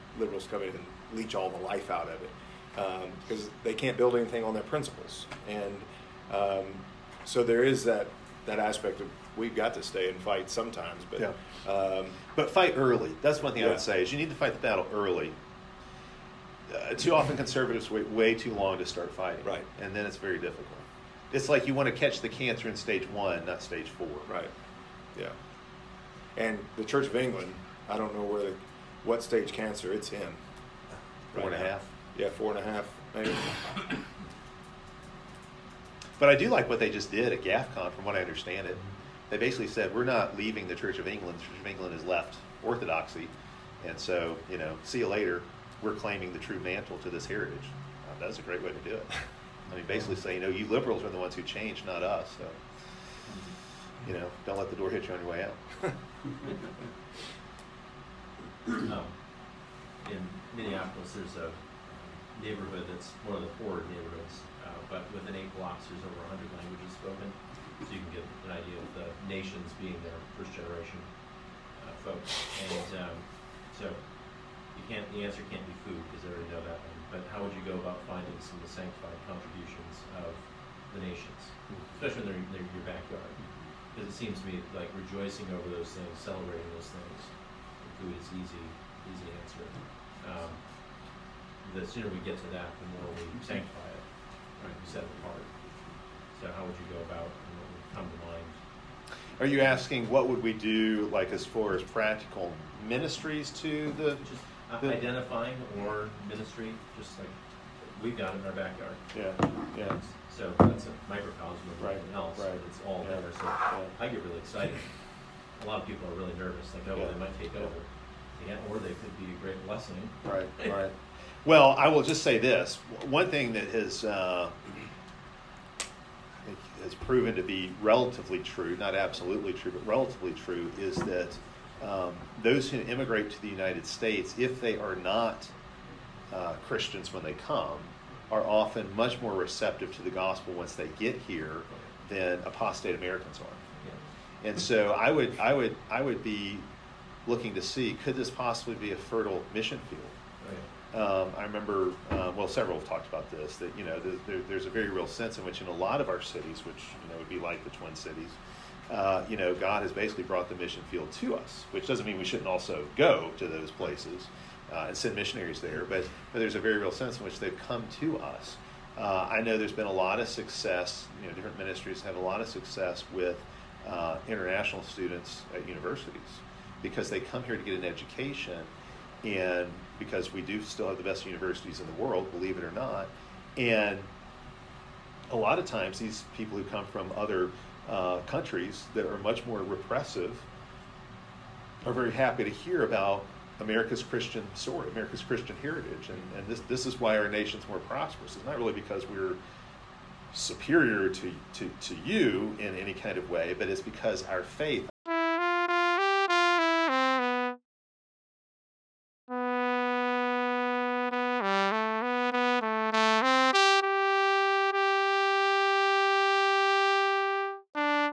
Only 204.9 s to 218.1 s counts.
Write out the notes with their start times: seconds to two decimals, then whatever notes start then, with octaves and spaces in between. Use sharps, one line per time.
205.08 E4
205.38 F4
205.68 F4
205.98 G4
206.29 F4
206.58 E4
206.89 C4
207.19 B3
209.31 B3
211.11 B3
211.41 G3
211.72 A3
212.02 B3
212.32 B3
212.62 A3
212.93 A3
213.22 C4
213.53 G4
213.83 G4
214.73 G4
217.75 D4